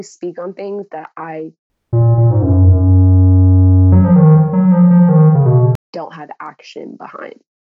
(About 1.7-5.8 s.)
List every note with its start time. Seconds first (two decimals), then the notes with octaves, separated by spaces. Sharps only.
1.93 A#2
2.17 A#2
2.30 G#2
2.42 F#2
2.67 F#2
3.92 F#3
4.04 F3
4.16 D#3
4.53 F#3
4.72 F3
4.91 F3
5.09 D#3
5.35 C#3
5.46 B2